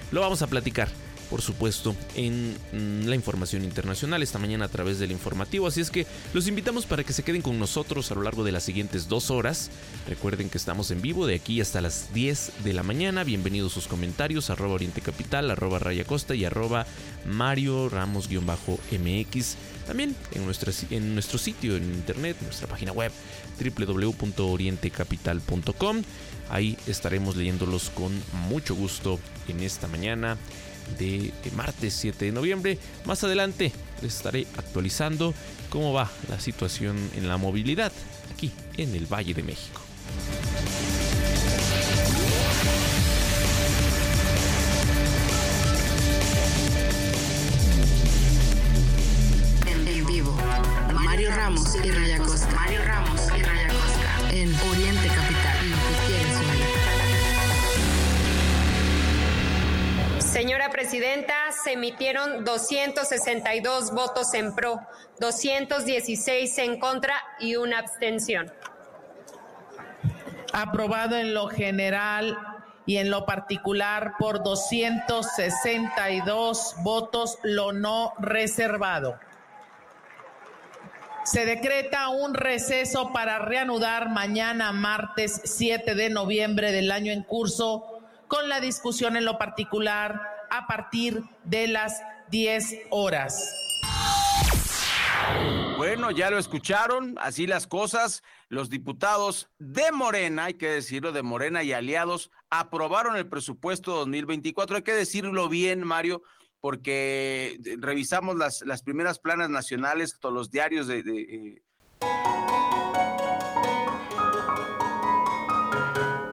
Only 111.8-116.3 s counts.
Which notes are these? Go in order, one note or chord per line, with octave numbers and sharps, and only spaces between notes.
B3 G#5
F#4 A#5
B3 B5
F#4 A#5
C#5 F#5
C#5
F#5
C#5
A#5
B3
G#4 C#6
G#3
D#6
G#3
D#6
C#6
G#3
G#3 A#5
D#4 B5
D#4 C#6
D#4 D#6
C#3 F6
C#3 F#6